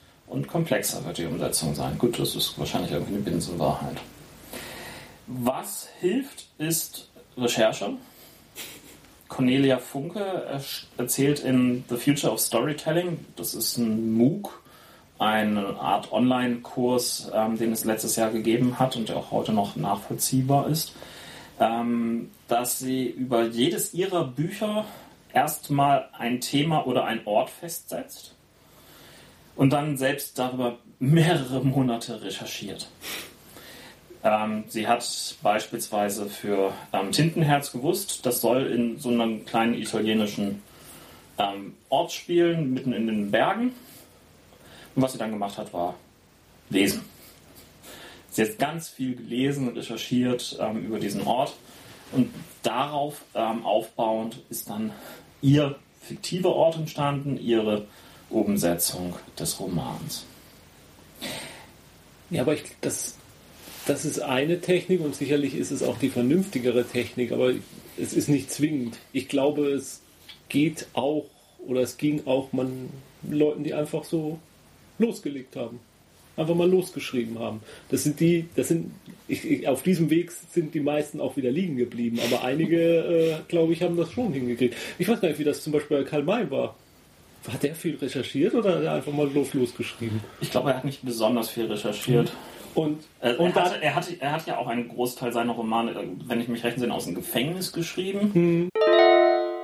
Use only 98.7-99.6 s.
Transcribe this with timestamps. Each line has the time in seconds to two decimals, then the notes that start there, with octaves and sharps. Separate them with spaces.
98.75 A4
98.81 D#5
98.87 F4
98.93 E5
98.99 F#5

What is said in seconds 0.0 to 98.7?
und komplexer wird die Umsetzung sein. Gut, das ist wahrscheinlich irgendwie eine Binsenwahrheit. Was hilft, ist Recherche. Cornelia Funke erzählt in The Future of Storytelling, das ist ein MOOC, eine Art Online-Kurs, ähm, den es letztes Jahr gegeben hat und der auch heute noch nachvollziehbar ist, ähm, dass sie über jedes ihrer Bücher erstmal ein Thema oder ein Ort festsetzt und dann selbst darüber mehrere Monate recherchiert. Ähm, sie hat beispielsweise für ähm, Tintenherz gewusst, das soll in so einem kleinen italienischen ähm, Ort spielen, mitten in den Bergen. Und was sie dann gemacht hat, war lesen. Sie hat ganz viel gelesen und recherchiert ähm, über diesen Ort und darauf ähm, aufbauend ist dann ihr fiktiver Ort entstanden, ihre Umsetzung des Romans. Ja, aber ich, das, das ist eine Technik und sicherlich ist es auch die vernünftigere Technik, aber es ist nicht zwingend. Ich glaube, es geht auch oder es ging auch man Leuten, die einfach so losgelegt haben. Einfach mal losgeschrieben haben. Das sind die, das sind, ich, ich, auf diesem Weg sind die meisten auch wieder liegen geblieben, aber einige, äh, glaube ich, haben das schon hingekriegt. Ich weiß gar nicht, wie das zum Beispiel bei Karl May war. Hat der viel recherchiert oder hat er einfach mal los losgeschrieben? Ich glaube, er hat nicht besonders viel recherchiert. Und, Äh, und er, hatte, er, hatte, er hat ja auch einen Großteil seiner Romane, äh, wenn ich mich recht entsinne, aus dem Gefängnis geschrieben.